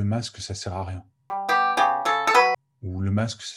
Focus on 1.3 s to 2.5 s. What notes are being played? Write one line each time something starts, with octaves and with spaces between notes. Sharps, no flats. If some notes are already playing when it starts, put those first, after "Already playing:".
Already playing: G3
B3 G4
C#3 G4
C#3 A4
A4
F#3 B4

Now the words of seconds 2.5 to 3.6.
Ou le masque, ça